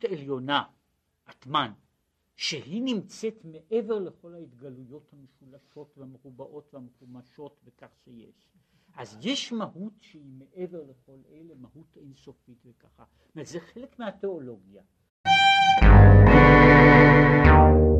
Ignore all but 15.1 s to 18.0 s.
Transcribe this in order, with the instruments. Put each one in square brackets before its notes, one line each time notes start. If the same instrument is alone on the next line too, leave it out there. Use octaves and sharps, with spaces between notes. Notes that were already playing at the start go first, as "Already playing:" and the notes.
[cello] G5
[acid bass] G#1 [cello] G2
[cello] B2 D3
[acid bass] D#2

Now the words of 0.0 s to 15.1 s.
עליונה, אטמן, שהיא נמצאת מעבר לכל ההתגלויות המשולשות והמרובעות והמחומשות וכך שיש. אז יש מהות שהיא מעבר לכל אלה, מהות אינסופית וככה. זה חלק מהתיאולוגיה.